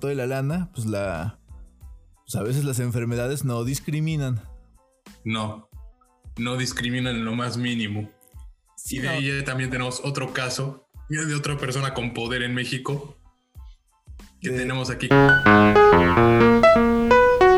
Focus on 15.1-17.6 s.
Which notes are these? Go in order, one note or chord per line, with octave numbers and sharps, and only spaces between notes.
C#3
F#6
G#2
G#4
F2
A#2
A#3
E5
A#3
B4
F#4